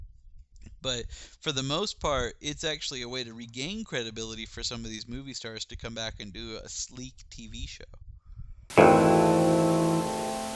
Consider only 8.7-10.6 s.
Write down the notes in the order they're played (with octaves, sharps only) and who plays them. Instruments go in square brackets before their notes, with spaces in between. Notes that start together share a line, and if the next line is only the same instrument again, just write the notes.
[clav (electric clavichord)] G#1 F2 [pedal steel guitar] E3 E4 [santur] A3 C4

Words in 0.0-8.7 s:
But for the most part, it's actually a way to regain credibility for some of these movie stars to come back and do a sleek TV show.